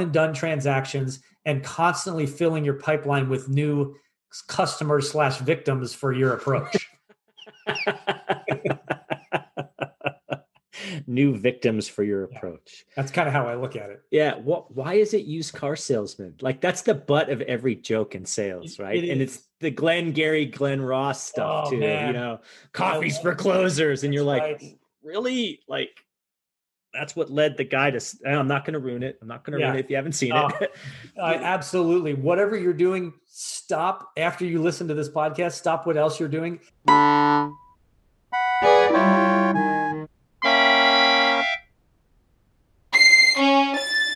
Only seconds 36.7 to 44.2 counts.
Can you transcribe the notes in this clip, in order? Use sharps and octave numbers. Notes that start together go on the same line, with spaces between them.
D3 B5
F#5 B5
G#4 B4 D5
G3 E4 F4 C#5 G5
D#3 G#5
A#3 C#4 E5 F5 G5 B5
C7
C#4
A6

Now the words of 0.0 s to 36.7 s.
and done transactions, and constantly filling your pipeline with new customers slash victims for your approach? new victims for your approach. Yeah, that's kind of how I look at it. Yeah. What? Why is it used car salesman? Like that's the butt of every joke in sales, right? It and it's the Glengarry Glen Ross stuff oh, too. Man. You know, coffees for closers, and you're like, right. really? Like that's what led the guy to i'm not going to ruin it. I'm not going to yeah. ruin it if you haven't seen it. Uh, absolutely. Whatever you're doing stop after you listen to this podcast stop what else you're doing